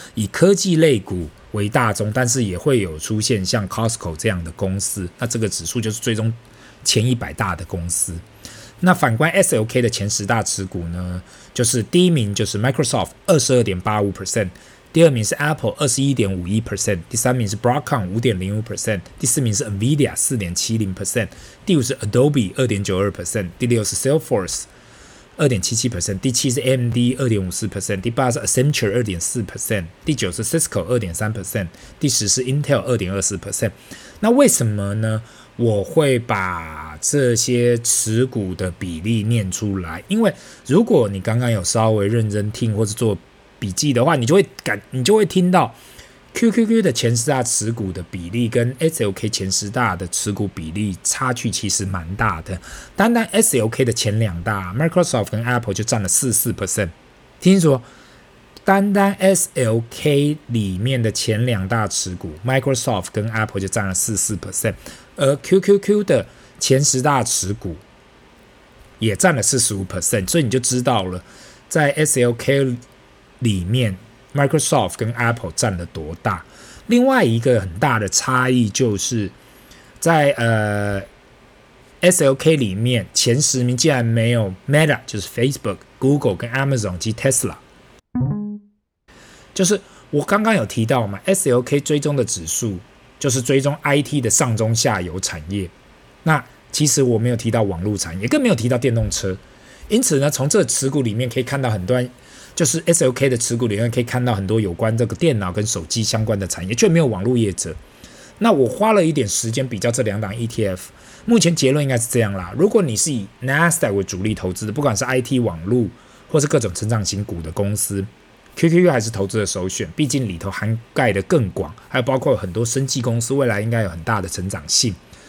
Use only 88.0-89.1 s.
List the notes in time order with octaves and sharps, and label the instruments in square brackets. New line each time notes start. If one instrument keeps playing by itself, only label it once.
[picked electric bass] B3
C3
D3
G#3